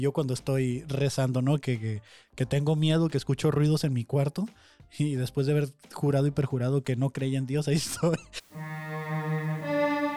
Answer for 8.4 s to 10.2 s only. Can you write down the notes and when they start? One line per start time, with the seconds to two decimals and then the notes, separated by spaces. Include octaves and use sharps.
8.52 D#3
9.62 D4